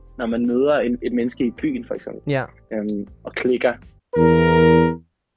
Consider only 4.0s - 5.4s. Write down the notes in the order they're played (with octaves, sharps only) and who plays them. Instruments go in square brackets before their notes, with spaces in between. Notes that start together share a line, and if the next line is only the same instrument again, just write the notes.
[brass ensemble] E2 A#4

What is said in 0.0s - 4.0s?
når man møder en, et menneske i byen, for eksempel. Ja, Øhm, og klikker.